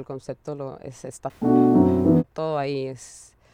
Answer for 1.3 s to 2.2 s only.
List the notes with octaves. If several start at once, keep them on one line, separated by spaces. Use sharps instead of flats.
B2 A3 D4 F#4
F#2 F#3 C4 E4
E3 B3 D4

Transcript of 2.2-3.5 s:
todo ahí, es,